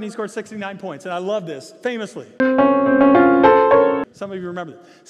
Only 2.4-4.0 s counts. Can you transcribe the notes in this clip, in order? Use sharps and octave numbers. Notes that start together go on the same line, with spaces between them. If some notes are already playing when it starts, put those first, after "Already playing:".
Already playing: C4
C#4
C4
C#4
C#4 F4
A4 C5
A#4 C#5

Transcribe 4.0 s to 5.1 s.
Some of you remember this.